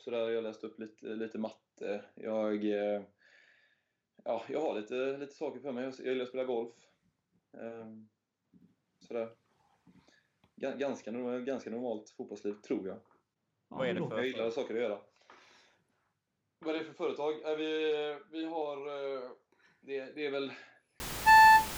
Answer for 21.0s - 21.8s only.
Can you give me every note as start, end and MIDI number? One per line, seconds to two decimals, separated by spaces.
21.26 21.56 81